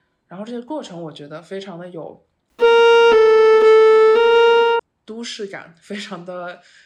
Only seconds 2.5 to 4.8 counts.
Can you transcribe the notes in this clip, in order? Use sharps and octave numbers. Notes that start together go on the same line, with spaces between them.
A#4
A4
A4
A#4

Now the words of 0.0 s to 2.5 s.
然后这个过程我觉得非常的有